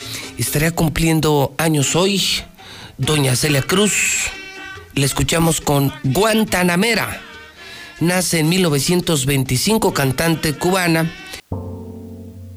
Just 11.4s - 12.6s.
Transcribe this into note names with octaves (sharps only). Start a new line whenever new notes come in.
F#2 A3 A#3 C4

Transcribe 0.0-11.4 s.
Estaría cumpliendo años hoy doña Celia Cruz. La escuchamos con Guantanamera. Nace en 1925, cantante cubana.